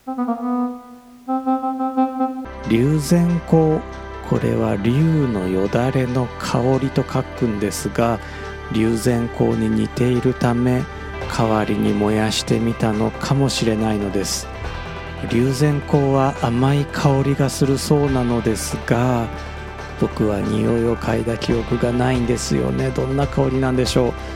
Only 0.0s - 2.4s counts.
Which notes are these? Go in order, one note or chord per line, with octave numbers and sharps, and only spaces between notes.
C4
B3
A#3
B3
C4
C4
C4
C4
C4
C4